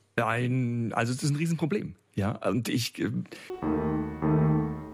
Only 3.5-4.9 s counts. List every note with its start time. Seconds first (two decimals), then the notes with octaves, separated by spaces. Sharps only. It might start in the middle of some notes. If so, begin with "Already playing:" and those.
Already playing: F#4
3.62 D#2 D#3 A3
4.22 D#2 D#3 A3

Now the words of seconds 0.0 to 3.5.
Ein, also es ist ein Riesenproblem. Ja, und ich, äh,